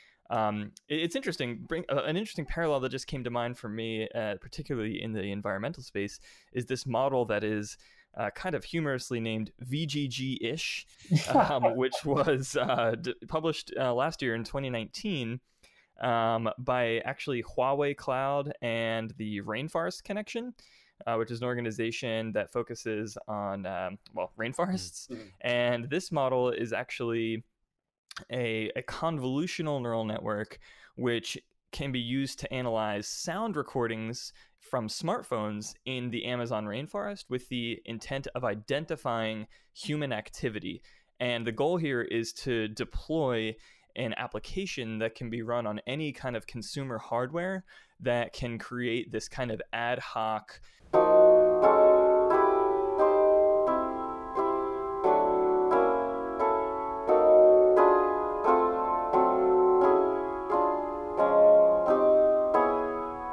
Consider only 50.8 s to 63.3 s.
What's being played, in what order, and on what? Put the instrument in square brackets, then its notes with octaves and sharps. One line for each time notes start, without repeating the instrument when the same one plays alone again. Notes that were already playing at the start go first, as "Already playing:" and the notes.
[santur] F3 A#3 D#4 F#4
G#3 C#4 F#4 A4
E4 G4 B4
D#4 G4 C5
C4 E4 G4
E4 G4 C5
F#3 A3 D4 F#4
A#3 C#4 E4
C#4 E4 A4
A#3 D#4 F#4 A4
D4 F4 G#4 B4
A3 C4 F4 A4
F#3 A3 C4 F4
C#4 E4 G#4
D4 F4 G#4
F3 G#3 C#4
C4 D#4 G4
B3 E4 G#4 C#5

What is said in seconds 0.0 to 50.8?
Um, it's interesting. Bring uh, an interesting parallel that just came to mind for me, uh, particularly in the environmental space, is this model that is uh, kind of humorously named VGG-ish, um, which was uh, d- published uh, last year in 2019 um, by actually Huawei Cloud and the Rainforest Connection. Uh, which is an organization that focuses on um, well rainforests, mm-hmm. and this model is actually a, a convolutional neural network which can be used to analyze sound recordings from smartphones in the Amazon rainforest with the intent of identifying human activity. And the goal here is to deploy an application that can be run on any kind of consumer hardware that can create this kind of ad hoc,